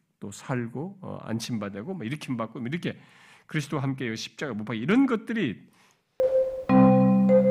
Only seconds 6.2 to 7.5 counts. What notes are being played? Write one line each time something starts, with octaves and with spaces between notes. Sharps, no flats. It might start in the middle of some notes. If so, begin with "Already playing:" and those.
Already playing: C5
C3 G3 C4
C5